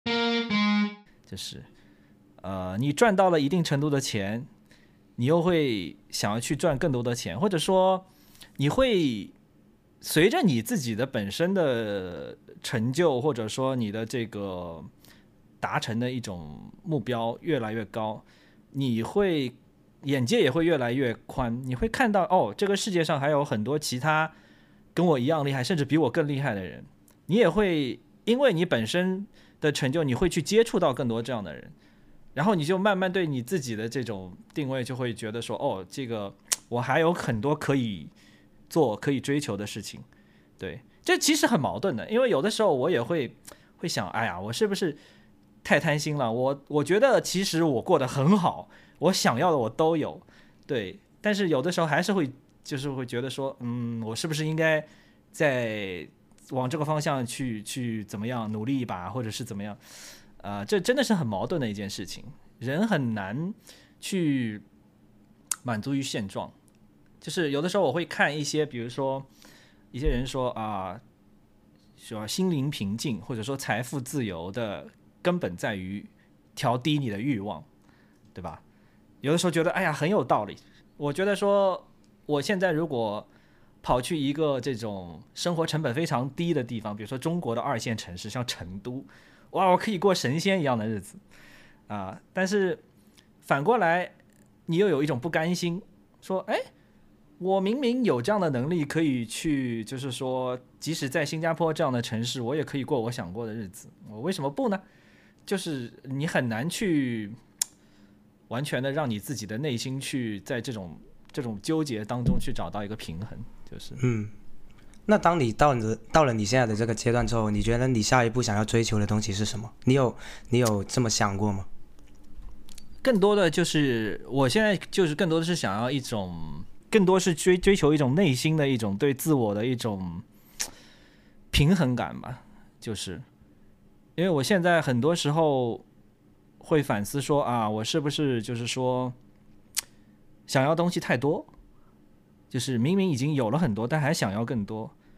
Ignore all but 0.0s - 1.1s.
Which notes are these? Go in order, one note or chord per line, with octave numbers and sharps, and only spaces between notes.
A#3
G#3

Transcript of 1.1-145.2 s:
就是呃，你赚到了一定程度的钱，你又会想要去赚更多的钱，或者说你会随着你自己的本身的成就，或者说你的这个达成的一种目标越来越高，你会眼界也会越来越宽，你会看到哦，这个世界上还有很多其他跟我一样厉害，甚至比我更厉害的人，你也会因为你本身的成就，你会去接触到更多这样的人，然后你就慢慢对你自己的这种定位就会觉得说，哦，这个我还有很多可以做、可以追求的事情。对，这其实很矛盾的，因为有的时候我也会会想，哎呀，我是不是太贪心了？我我觉得其实我过得很好，我想要的我都有，对，但是有的时候还是会就是会觉得说，嗯，我是不是应该在往这个方向去去怎么样努力一把，或者是怎么样？呃，这真的是很矛盾的一件事情，人很难去满足于现状。就是有的时候我会看一些，比如说一些人说啊，说心灵平静或者说财富自由的根本在于调低你的欲望，对吧？有的时候觉得哎呀很有道理。我觉得说我现在如果跑去一个这种生活成本非常低的地方，比如说中国的二线城市，像成都，哇，我可以过神仙一样的日子啊！但是反过来，你又有一种不甘心，说，哎，我明明有这样的能力，可以去，就是说，即使在新加坡这样的城市，我也可以过我想过的日子，我为什么不呢？就是你很难去完全的让你自己的内心去在这种这种纠结当中去找到一个平衡，就是。嗯，那当你到你的到了你现在的这个阶段之后，你觉得你下一步想要追求的东西是什么？你有你有这么想过吗？更多的就是我现在就是更多的是想要一种，更多是追追求一种内心的一种对自我的一种平衡感吧。就是因为我现在很多时候会反思说啊，我是不是就是说想要东西太多，就是明明已经有了很多，但还想要更多。